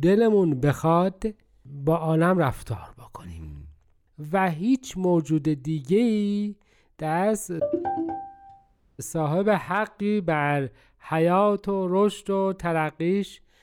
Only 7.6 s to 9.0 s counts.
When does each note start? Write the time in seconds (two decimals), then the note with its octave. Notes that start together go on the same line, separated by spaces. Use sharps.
7.61 D5
7.73 F4
7.85 G5
7.97 E4
8.09 G5